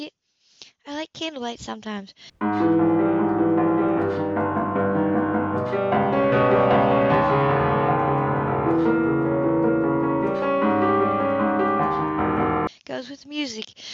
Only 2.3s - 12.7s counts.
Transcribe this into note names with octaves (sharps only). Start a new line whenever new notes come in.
G#2
E3
A#1
G3
G#2
E3
A#1
G3
G2
D#3
G1
G1
G2
D#3
G1
G1
B2
G3
C#2
C#4
B2
G3
C#2
C#4
D#2
C#3
E1
E1
D#2
C#3
E1
E1
E3
A#3
C#3
C#4
E3
A#3
C#3
C#4
G3
C#4
G#2
G4
G3
C#4
G#2
G4
D#2
D#3
E1
E1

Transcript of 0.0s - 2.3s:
it. I like candlelight sometimes.